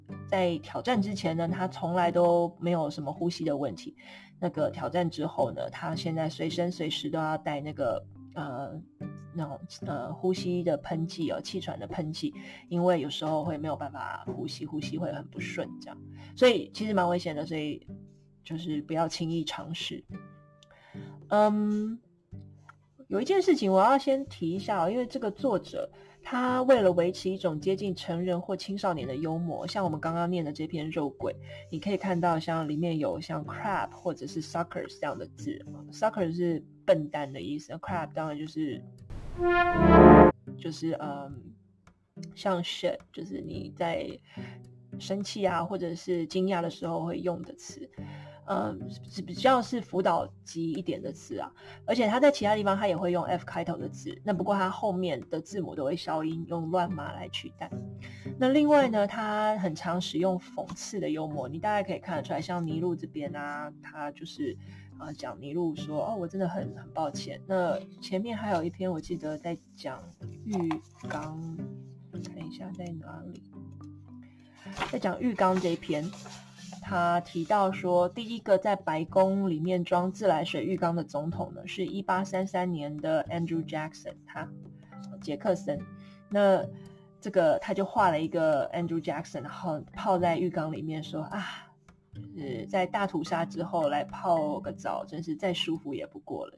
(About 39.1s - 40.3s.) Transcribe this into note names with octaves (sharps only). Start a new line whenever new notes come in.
F4
D2 D3 F3 G#3 E4